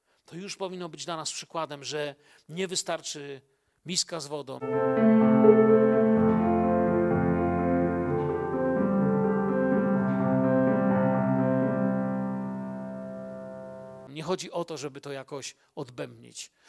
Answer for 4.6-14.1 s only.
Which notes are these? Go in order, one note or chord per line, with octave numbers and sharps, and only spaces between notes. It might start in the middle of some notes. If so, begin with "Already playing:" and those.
Already playing: C3 A4
C4
A3
C3
A4
C4
A3
F2
F4
C4
F3
F2
F4
C4
F3
D3
G4
C4
G3
D3
G4
C4
G3
C3
C3
C4
G3
C3
C3
C4
G3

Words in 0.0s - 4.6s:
To już powinno być dla nas przykładem, że nie wystarczy miska z wodą.